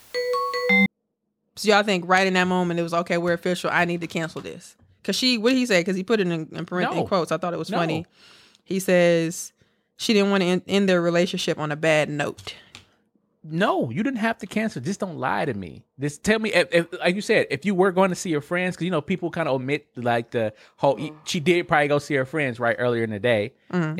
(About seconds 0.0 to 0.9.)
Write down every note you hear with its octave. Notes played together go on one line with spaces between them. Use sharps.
B4
C#6
B4
G3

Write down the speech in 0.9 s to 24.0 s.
So y'all think right in that moment it was okay, we're official. I need to cancel this. Cause she, what did he say? Cause he put it in, in parentheses No. quotes. I thought it was No. funny. He says she didn't want to end, end their relationship on a bad note. No, you didn't have to cancel. Just don't lie to me. Just tell me, if, if, like you said, if you were going to see your friends, because you know people kind of omit like the whole. She did probably go see her friends right earlier in the day, Mm-hmm.